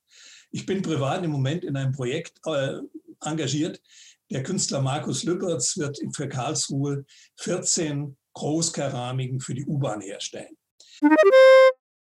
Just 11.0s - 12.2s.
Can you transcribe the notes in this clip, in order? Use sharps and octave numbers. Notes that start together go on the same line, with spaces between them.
D4
D#4
D#5
G4
C5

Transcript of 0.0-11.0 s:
Ich bin privat im Moment in einem Projekt äh, engagiert. Der Künstler Markus Lüppertz wird für Karlsruhe 14 Großkeramiken für die U-Bahn herstellen.